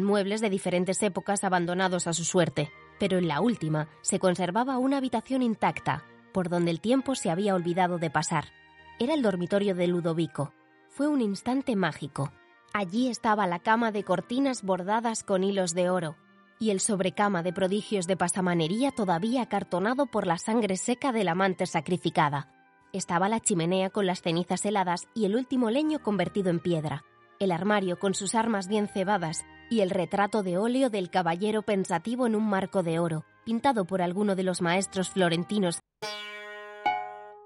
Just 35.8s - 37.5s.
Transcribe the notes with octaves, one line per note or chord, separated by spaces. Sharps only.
G#3
F#5 G#5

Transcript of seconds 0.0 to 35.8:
muebles de diferentes épocas abandonados a su suerte, pero en la última se conservaba una habitación intacta, por donde el tiempo se había olvidado de pasar. Era el dormitorio de Ludovico. Fue un instante mágico. Allí estaba la cama de cortinas bordadas con hilos de oro, y el sobrecama de prodigios de pasamanería todavía acartonado por la sangre seca del amante sacrificada. Estaba la chimenea con las cenizas heladas y el último leño convertido en piedra, el armario con sus armas bien cebadas y el retrato de óleo del caballero pensativo en un marco de oro, pintado por alguno de los maestros florentinos